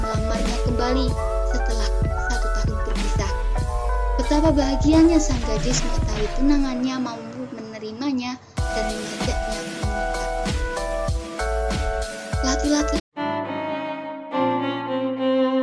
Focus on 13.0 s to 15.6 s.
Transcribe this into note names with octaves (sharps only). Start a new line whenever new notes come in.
G#2 D#3 F#3 D4 E4
C#4 D#4
A#2 F3 C4 D4
C#4
C4
C4